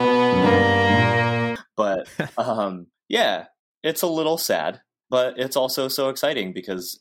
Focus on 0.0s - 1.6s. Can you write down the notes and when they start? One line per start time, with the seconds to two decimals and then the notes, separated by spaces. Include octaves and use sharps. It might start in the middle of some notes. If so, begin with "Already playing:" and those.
Already playing: B2 B3
0.32 F#2
0.43 G2 A#3
0.89 G2
0.94 A#2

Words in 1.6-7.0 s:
But um yeah it's a little sad but it's also so exciting because